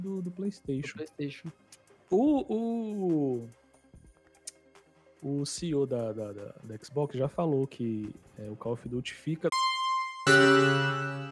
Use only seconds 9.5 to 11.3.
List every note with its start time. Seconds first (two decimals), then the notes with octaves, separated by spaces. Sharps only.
9.52 C6
10.27 C#3 G4 E6 F#6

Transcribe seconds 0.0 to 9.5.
do, do PlayStation. Do PlayStation. O, o, o CEO da, da, da, da Xbox já falou que é, o Call of Duty fica.